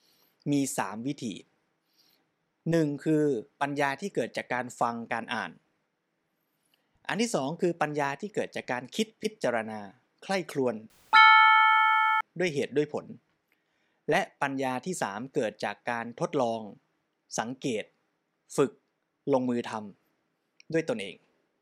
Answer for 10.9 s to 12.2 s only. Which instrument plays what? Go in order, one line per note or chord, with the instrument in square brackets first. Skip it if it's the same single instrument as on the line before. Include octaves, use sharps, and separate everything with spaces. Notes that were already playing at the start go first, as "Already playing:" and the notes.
[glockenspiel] A5 E6 F6 A6 C#7 G7